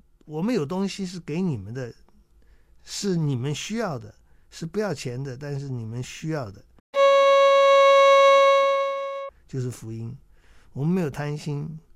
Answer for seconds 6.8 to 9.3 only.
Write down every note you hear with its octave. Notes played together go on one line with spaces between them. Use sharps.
C#5